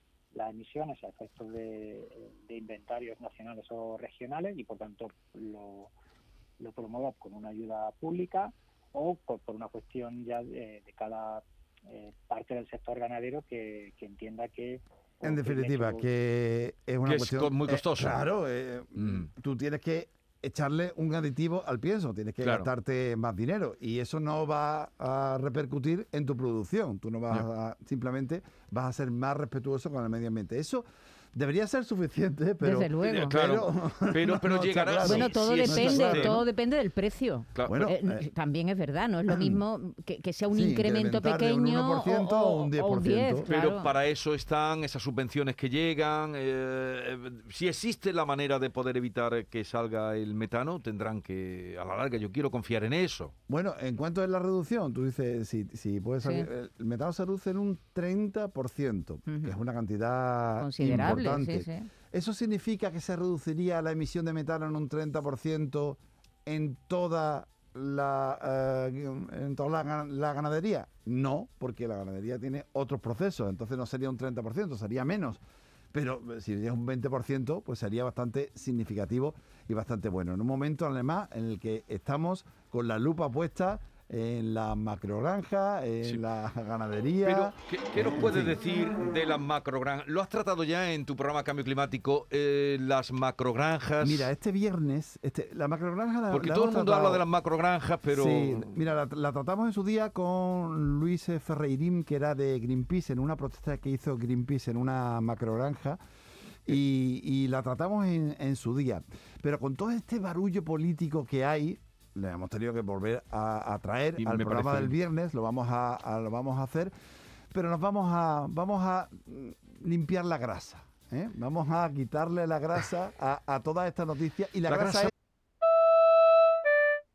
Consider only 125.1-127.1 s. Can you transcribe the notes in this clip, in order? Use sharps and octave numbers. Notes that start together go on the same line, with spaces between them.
E5
D5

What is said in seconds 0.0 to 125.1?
las emisiones a efectos de, inventarios nacionales o regionales y por tanto lo, lo promueva con una ayuda pública o por, una cuestión ya de cada eh, parte del sector ganadero que, que entienda que En definitiva, su- que es una Que es cuestión muy eh, costoso. claro, eh, Mm. tú tienes que echarle un aditivo al pienso, tienes que Claro. gastarte más dinero y eso no va a repercutir en tu producción. Tú no vas No. a simplemente vas a ser más respetuoso con el medio ambiente. Eso debería ser suficiente, pero Desde luego. Eh, Claro, pero, pero no llegará. claro. Bueno, todo sí depende, todo depende del precio. Claro. Bueno, Eh, eh, también es verdad, no es lo mismo que, que sea un Sí, incremento de un pequeño 1% o, o un 10%. o un 10, Pero para eso están esas subvenciones que llegan. eh, si existe la manera de poder evitar que salga el metano, tendrán que, a la larga, yo quiero confiar en eso. Bueno, en cuanto es la reducción, tú dices, si, si puede salir, Sí. el metano se reduce en un 30%, Ujú. que es una cantidad Considerable. importante. sí, sí. ¿Eso significa que se reduciría la emisión de metano en un 30% en toda la, eh, en toda la, la ganadería? No, porque la ganadería tiene otros procesos, entonces no sería un 30%, sería menos. Pero eh, si es un 20%, pues sería bastante significativo y bastante bueno. En un momento, además, en el que estamos con la lupa puesta en la macrogranja, en Sí. la ganadería. Pero, ¿qué, qué nos puedes decir de las macrogranjas? ¿Lo has tratado ya en tu programa Cambio Climático? eh, las macrogranjas. Mira, este viernes, este, la macrogranja Porque la todo el mundo habla de las macrogranjas, pero. Sí, mira, la, la tratamos en su día con Luis Ferreirín, que era de Greenpeace, en una protesta que hizo Greenpeace en una macrogranja. Y, y la tratamos en, en su día. Pero con todo este barullo político que hay, le hemos tenido que volver a, a traer Y al programa del viernes, lo vamos a, a- lo vamos a hacer, pero nos vamos a, vamos a limpiar la grasa. ¿eh? Vamos a quitarle la grasa a, a toda esta noticia y la, La grasa, grasa-